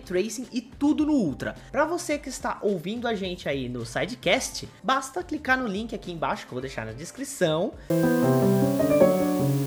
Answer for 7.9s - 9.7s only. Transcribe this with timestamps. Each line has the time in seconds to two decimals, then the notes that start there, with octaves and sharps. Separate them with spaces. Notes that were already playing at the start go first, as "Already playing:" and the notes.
Already playing: E3 C5
8.03 B3
8.22 C3
8.42 G3
8.62 C#4
8.79 D3 D#5
8.90 D5
9.00 F#3 C#5
9.20 D4
9.39 C#3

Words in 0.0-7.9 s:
tracing e tudo no ultra. Para você que está ouvindo a gente aí no sidecast, basta clicar no link aqui embaixo que eu vou deixar na descrição,